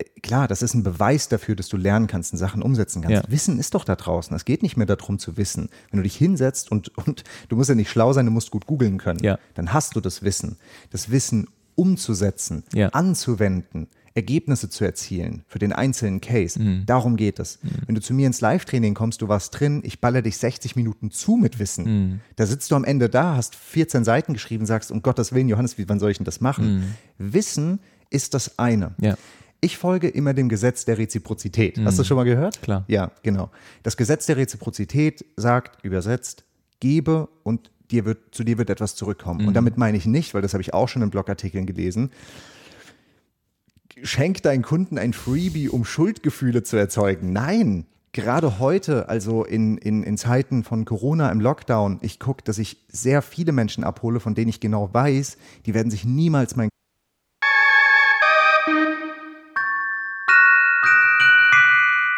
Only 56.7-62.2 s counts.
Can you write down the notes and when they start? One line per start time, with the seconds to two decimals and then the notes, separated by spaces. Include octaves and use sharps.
57.42 G#5 A5 C#6
58.22 D#5 G5 D6 D#6
58.67 D#4
59.56 C#6 G6 A6
60.28 C#6 F6 F#6 A#6 D#7 E7
60.83 D#6 F#6 G6 A#6 D7 E7
61.20 F#6 D7 F#7
61.52 D6 F#6 B6 C7 D#7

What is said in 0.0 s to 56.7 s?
äh, klar, das ist ein Beweis dafür, dass du lernen kannst und Sachen umsetzen kannst. Ja. Wissen ist doch da draußen. Es geht nicht mehr darum zu wissen. Wenn du dich hinsetzt und, und du musst ja nicht schlau sein, du musst gut googeln können, Ja. dann hast du das Wissen. Das Wissen umzusetzen, Ja. anzuwenden, Ergebnisse zu erzielen für den einzelnen Case. Mhm. Darum geht es. Wenn du zu mir ins Live-Training kommst, du warst drin, ich baller dich 60 Minuten zu mit Wissen. Mhm. Da sitzt du am Ende da, hast 14 Seiten geschrieben, sagst, um Gottes Willen, Johannes, wie wann soll ich denn das machen? Wissen ist das eine. Mhm. Ja. Ich folge immer dem Gesetz der Reziprozität. Hast du das schon mal gehört? Mhm. Klar. Ja, genau. Das Gesetz der Reziprozität sagt, übersetzt, gebe und dir wird, zu dir wird etwas zurückkommen. Mhm. Und damit meine ich nicht, weil das habe ich auch schon in Blogartikeln gelesen, schenk deinen Kunden ein Freebie, um Schuldgefühle zu erzeugen. Nein, gerade heute, also in, in, in Zeiten von Corona im Lockdown, ich gucke, dass ich sehr viele Menschen abhole, von denen ich genau weiß, die werden sich niemals mein